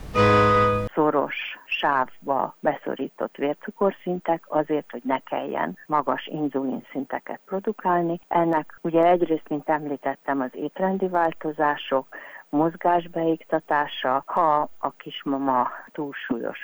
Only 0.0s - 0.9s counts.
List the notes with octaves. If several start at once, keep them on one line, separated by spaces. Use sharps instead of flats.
G#2 G#3 B4 D#6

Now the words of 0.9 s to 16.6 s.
szoros sávba beszorított vércukorszintek azért, hogy ne kelljen magas inzulin szinteket produkálni. Ennek ugye egyrészt, mint említettem, az étrendi változások, mozgásbeiktatása, ha a kismama túlsúlyos,